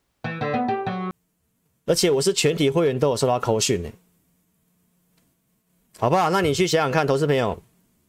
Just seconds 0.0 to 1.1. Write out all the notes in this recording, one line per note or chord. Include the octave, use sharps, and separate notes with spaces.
E3
D3
B3
G4
F#3